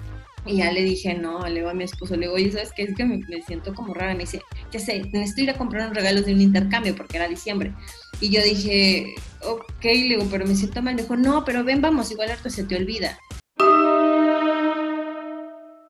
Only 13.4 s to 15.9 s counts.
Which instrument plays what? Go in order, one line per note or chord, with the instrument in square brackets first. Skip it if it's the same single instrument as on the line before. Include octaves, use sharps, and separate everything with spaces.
[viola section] D#4 [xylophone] G4 [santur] E5 [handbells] D#6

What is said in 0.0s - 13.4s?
Y ya le dije, no, le digo a mi esposo, le digo, oye, ¿sabes qué? Es que me, siento como rara. Me dice, ya sé, necesito ir a comprar unos regalos de un intercambio porque era diciembre. Y yo dije, ok, le digo, pero me siento mal. Le dijo, no, pero ven, vamos, igual harto se te olvida.